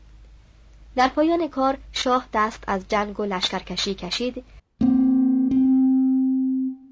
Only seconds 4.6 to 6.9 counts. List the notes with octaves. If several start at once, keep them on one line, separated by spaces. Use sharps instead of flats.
A#3 C4
C4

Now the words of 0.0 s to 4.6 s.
در پایان کار شاه دست از جنگ و لشکرکشی کشید